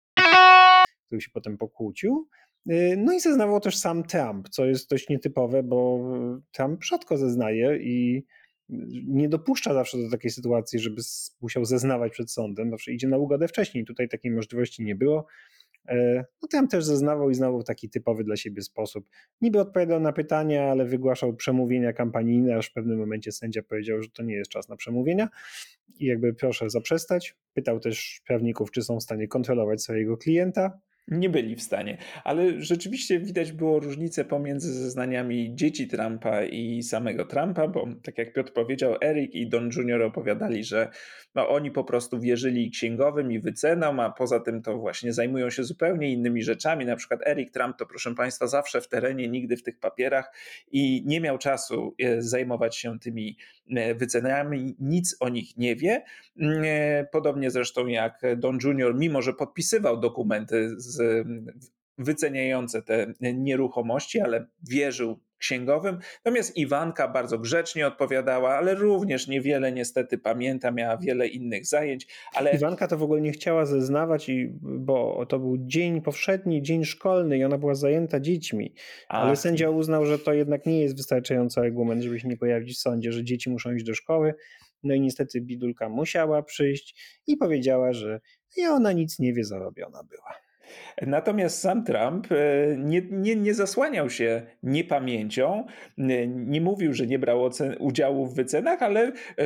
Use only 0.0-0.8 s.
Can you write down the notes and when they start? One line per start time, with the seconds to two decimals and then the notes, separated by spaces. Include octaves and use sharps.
0.19 F#4
0.26 E4
0.33 F#4